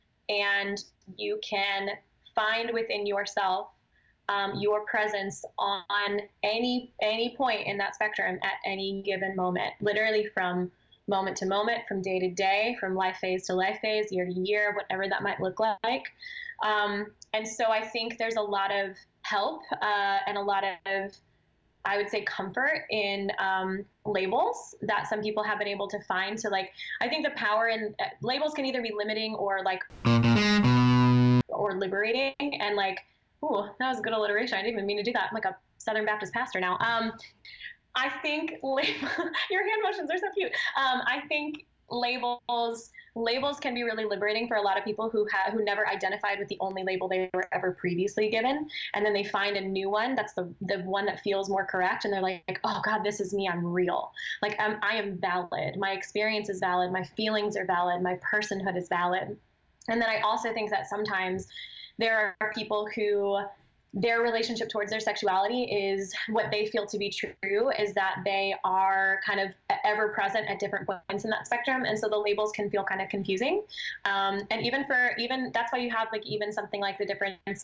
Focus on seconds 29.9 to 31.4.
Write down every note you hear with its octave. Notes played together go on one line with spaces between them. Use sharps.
A#2
A#2
G#3
B2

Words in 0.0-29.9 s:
and you can find within yourself um, your presence on any any point in that spectrum at any given moment, literally from moment to moment, from day to day, from life phase to life phase, year to year, whatever that might look like. Um, and so I think there's a lot of help uh, and a lot of I would say comfort in um, labels that some people have been able to find. So like I think the power in uh, labels can either be limiting or like